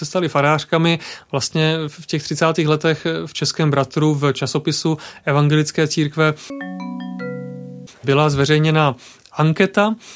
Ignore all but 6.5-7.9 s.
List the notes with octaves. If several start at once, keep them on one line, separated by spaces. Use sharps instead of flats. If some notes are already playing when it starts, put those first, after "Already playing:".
Already playing: C#4 C#5
F#3
B3
F#3
C#3 B4